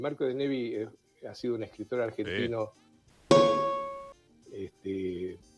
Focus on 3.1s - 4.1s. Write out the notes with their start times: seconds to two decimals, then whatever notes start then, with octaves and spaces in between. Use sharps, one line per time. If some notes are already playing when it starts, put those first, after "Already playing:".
3.31 C#5